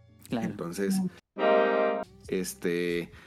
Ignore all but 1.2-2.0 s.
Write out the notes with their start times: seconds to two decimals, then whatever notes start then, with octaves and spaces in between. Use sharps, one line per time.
1.38 G3 G#3 A#3 C4 D#4